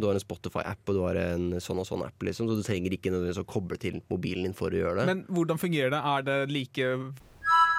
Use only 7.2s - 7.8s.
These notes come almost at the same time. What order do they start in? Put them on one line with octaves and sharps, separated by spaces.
G#6 E6 B5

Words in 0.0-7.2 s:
Du har en Spotify-app, og du har en sånn og sånn app, liksom. Så du trenger ikke nødvendigvis å koble til mobilen din for å gjøre det. Men hvordan fungerer det? Er det like